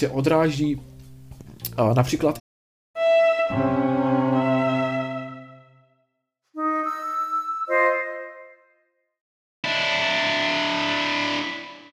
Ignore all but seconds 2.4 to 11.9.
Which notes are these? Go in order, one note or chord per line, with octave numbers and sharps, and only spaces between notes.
E5
C3 C#4
E5
D#4
E6
F4 C5 D#5
D4 E4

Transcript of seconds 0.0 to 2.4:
se odráží například